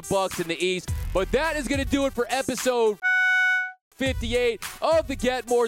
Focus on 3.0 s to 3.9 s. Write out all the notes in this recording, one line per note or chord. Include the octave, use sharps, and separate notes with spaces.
F#5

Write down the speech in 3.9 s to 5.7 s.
58 of the Get More